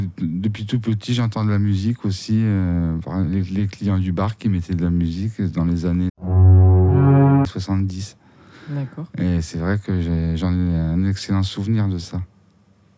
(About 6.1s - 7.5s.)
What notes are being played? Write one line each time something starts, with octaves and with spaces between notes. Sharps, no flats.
F#2
C#3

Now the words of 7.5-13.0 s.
70. D'accord. Et c'est vrai que j'ai- j'en ai un excellent souvenir de ça.